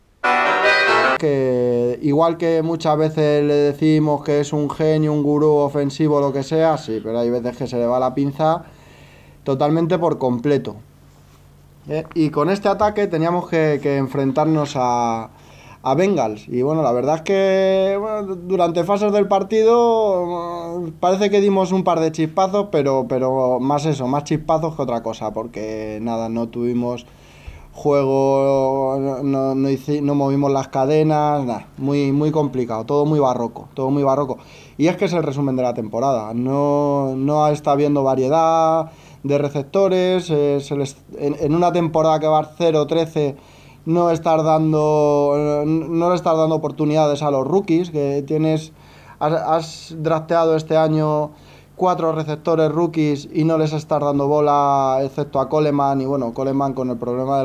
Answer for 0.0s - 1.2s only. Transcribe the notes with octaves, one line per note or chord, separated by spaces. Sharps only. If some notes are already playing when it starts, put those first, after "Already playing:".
B3 D4 E4 F#4 G4
G2 D#3 F#3
G4 G#4 B4 D#5
A#2 A3 E4 E5
C3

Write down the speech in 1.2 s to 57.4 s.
que, igual que muchas veces le decimos que es un genio, un gurú ofensivo, lo que sea, sí, pero hay veces que se le va la pinza totalmente por completo. Eh, y con este ataque teníamos que, enfrentarnos a, a Bengals. Y bueno, la verdad es que durante fases del partido eh, parece que dimos un par de chispazos, pero, pero más eso, más chispazos que otra cosa, porque nada, no tuvimos juego, no, no, no movimos las cadenas, nada, muy, muy complicado, todo muy barroco, todo muy barroco. Y es que es el resumen de la temporada, no, no está habiendo variedad de receptores, eh, en, una temporada que va 0-13 no dando no le estás dando oportunidades a los rookies que tienes has, has drafteado este año cuatro receptores rookies y no les estás dando bola excepto a Coleman y bueno Coleman con el problema de